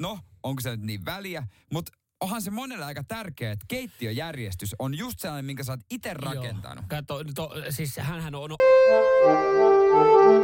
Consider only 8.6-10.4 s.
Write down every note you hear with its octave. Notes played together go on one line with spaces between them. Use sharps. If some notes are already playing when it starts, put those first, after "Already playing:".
Already playing: C5
A3
D#3 G4
A3
D#3 A4
G4
A3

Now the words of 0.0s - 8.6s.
no, onko se nyt niin väliä, mutta onhan se monelle aika tärkeä, että keittiöjärjestys on just sellainen, minkä sä oot itse rakentanut. Joo. Kato, to, siis hän on